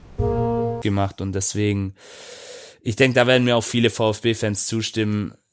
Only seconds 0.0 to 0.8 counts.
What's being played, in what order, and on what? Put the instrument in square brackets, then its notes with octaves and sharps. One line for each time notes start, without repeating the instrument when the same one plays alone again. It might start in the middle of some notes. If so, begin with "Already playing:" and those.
[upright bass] A#2 [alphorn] A#3 [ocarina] G#4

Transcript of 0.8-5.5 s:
gemacht und deswegen, ich denke, da werden mir auch viele VfB-Fans zustimmen